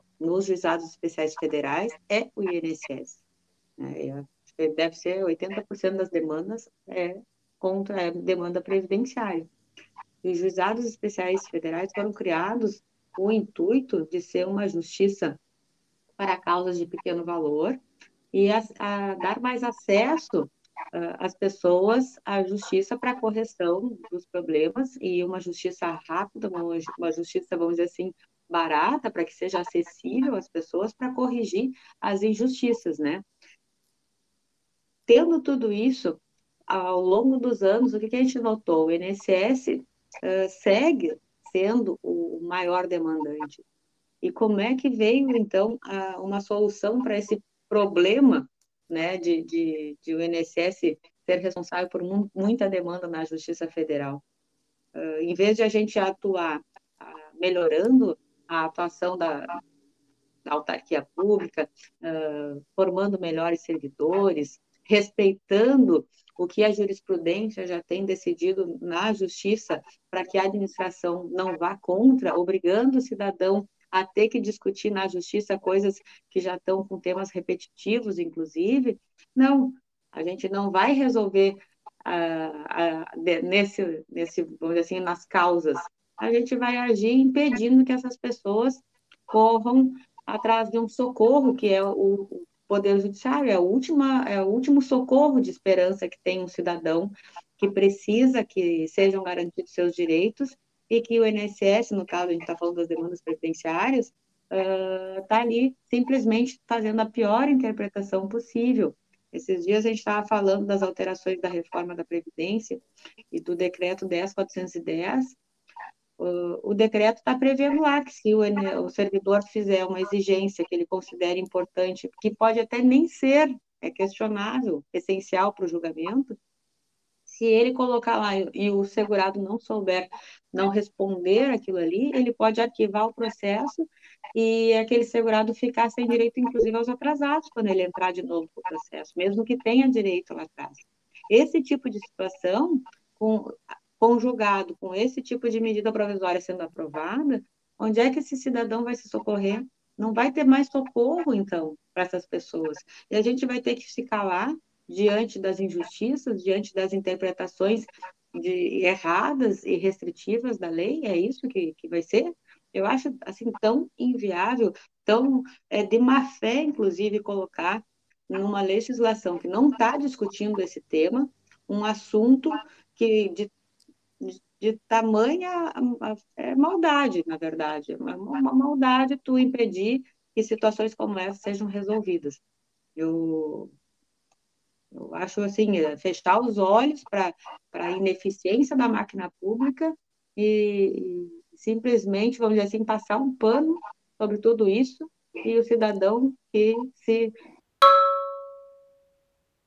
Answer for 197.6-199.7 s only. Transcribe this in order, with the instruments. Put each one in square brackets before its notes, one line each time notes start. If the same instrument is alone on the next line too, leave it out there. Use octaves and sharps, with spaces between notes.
[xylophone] C#5 C#6 E6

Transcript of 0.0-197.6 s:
nos juizados especiais federais é o INSS. Né? deve ser 80% das demandas é contra a demanda previdenciária. E os juizados especiais federais foram criados com o intuito de ser uma justiça para causas de pequeno valor e a, a dar mais acesso uh, às pessoas à justiça para correção dos problemas e uma justiça rápida, uma, uma justiça, vamos dizer assim, barata, para que seja acessível às pessoas para corrigir as injustiças, né? tendo tudo isso, ao longo dos anos, o que, que a gente notou? O INSS uh, segue sendo o maior demandante. E como é que veio, então, a, uma solução para esse problema né, de, de, de o INSS ser responsável por muita demanda na Justiça Federal. Uh, em vez de a gente atuar uh, melhorando a atuação da, da autarquia pública, uh, formando melhores servidores, respeitando o que a jurisprudência já tem decidido na justiça para que a administração não vá contra, obrigando o cidadão a ter que discutir na justiça coisas que já estão com temas repetitivos, inclusive. Não, a gente não vai resolver uh, uh, nesse, nesse, vamos dizer assim, nas causas. A gente vai agir impedindo que essas pessoas corram atrás de um socorro, que é o, Poder Judiciário, é, última, é o último socorro de esperança que tem um cidadão que precisa que sejam garantidos seus direitos e que o INSS, no caso, a gente está falando das demandas previdenciárias, está uh, ali simplesmente fazendo a pior interpretação possível. Esses dias a gente estava falando das alterações da reforma da Previdência e do decreto 10.410, o decreto está prevendo lá que se o, o, servidor fizer uma exigência que ele considere importante, que pode até nem ser, é questionável, essencial para o julgamento, se ele colocar lá e o segurado não souber, não responder aquilo ali, ele pode arquivar o processo e aquele segurado ficar sem direito, inclusive, aos atrasados, quando ele entrar de novo no processo, mesmo que tenha direito lá atrás. Esse tipo de situação, com, conjugado com esse tipo de medida provisória sendo aprovada, onde é que esse cidadão vai se socorrer? Não vai ter mais socorro, então, para essas pessoas. E a gente vai ter que se calar diante das injustiças, diante das interpretações de, erradas e restritivas da lei? É isso que, que vai ser? Eu acho, assim, tão inviável, tão é, de má fé, inclusive, colocar numa legislação que não está discutindo esse tema, um assunto que de de tamanha é, maldade, na verdade. É uma, uma maldade tu impedir que situações como essa sejam resolvidas. Eu, eu acho assim, é, fechar os olhos para a ineficiência da máquina pública e, e, simplesmente, vamos dizer assim, passar um pano sobre tudo isso e o cidadão que se,